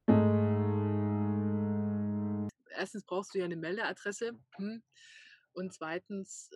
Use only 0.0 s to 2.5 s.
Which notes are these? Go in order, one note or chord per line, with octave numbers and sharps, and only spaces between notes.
G#2 G#3 A3